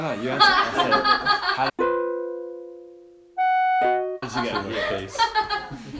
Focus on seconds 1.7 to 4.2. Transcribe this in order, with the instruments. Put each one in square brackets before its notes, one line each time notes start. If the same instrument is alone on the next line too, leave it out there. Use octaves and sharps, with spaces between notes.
[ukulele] F4 B4 C5
[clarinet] F#5
[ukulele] F#4 D#5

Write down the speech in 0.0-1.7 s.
no, you answered. I said, how